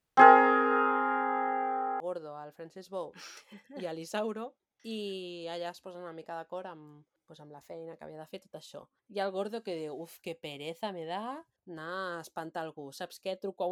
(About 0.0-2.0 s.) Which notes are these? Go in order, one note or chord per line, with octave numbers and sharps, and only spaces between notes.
C4 G#4 A#4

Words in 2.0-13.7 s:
gordo, el Francesc Bou i a l'Isauro, i allà es posen una mica d'acord amb, pues, amb la feina que havia de fer, tot això. I el gordo que diu, uf, que pereza me da anar a espantar algú. Saps què? Truco a